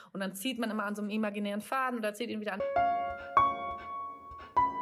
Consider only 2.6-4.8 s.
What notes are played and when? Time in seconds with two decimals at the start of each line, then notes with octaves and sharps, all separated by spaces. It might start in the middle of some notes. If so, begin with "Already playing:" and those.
Already playing: C#5
2.76 F5
3.37 C#6
4.57 B5